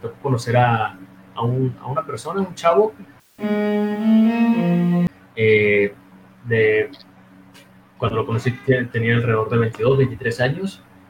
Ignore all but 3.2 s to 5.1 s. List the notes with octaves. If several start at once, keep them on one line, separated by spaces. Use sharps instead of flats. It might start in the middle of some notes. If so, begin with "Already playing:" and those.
G#3
A3
A#3
F3